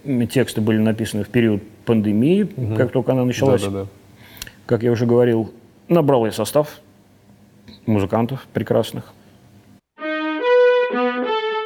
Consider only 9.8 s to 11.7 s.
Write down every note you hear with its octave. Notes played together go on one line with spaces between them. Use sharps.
D#4
B4
B3
A4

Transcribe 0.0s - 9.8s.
тексты были написаны в период пандемии, как только она началась. Да-да-да. Как я уже говорил, набрал я состав музыкантов прекрасных,